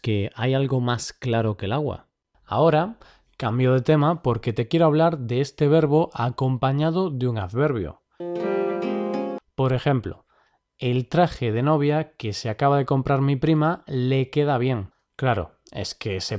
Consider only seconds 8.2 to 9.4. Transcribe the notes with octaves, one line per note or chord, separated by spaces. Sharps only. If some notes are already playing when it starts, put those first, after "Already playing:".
Already playing: F3
G3 A3 A#3
G#3 A#3 C4
C#4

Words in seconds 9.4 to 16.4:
Por ejemplo, el traje de novia que se acaba de comprar mi prima le queda bien. Claro, es que se